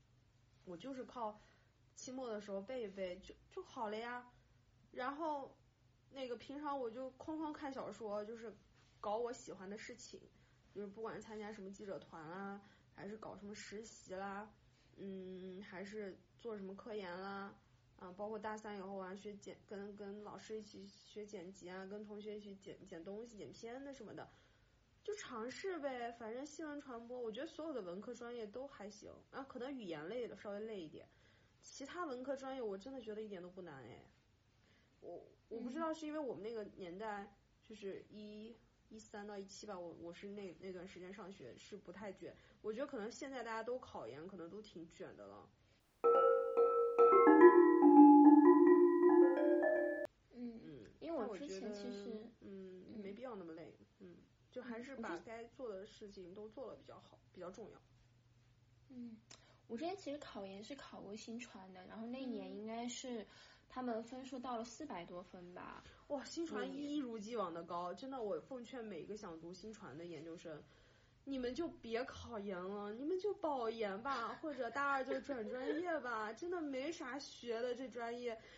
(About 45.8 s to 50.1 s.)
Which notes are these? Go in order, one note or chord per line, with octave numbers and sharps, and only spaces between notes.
A#4
C5
A#4
A#4
G4
D#4
F4
D4
D4
D#4
F4
F4
F4
D#4
C5
D5
D5
D#5
D5